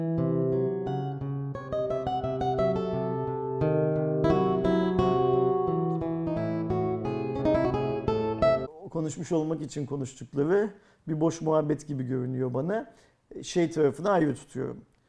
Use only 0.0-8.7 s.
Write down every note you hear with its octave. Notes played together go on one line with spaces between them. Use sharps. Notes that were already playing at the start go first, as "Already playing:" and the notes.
Already playing: E3
C3
F#3
C#3 F#5
C#3
C3 C#5
D#5
C3 E5
F#5
C3 E5
F#5
F#3 E5
A4
C3
C3
D#3
C3
E4
F#3 F#4
F#3 E4
C3 F#4
F#3
E3
E3
D#4
A2 E4
A2 F#4
C3 G#4
C3 C#4
D#4
E4
F#4
A2 G#4
A2 A4
C3 E5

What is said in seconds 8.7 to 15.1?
konuşmuş olmak için konuştukları bir boş muhabbet gibi görünüyor bana. Şey tarafını ayrı tutuyorum.